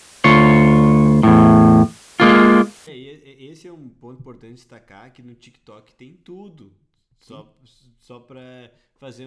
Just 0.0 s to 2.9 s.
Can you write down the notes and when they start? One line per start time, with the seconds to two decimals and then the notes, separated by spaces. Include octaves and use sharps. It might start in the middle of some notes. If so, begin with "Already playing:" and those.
0.24 D2 F4 C#5
1.23 E2 A2
2.20 G#3 A#3 F4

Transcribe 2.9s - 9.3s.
tu... esse é um ponto importante destacar que no TikTok tem tudo Só, só pra fazer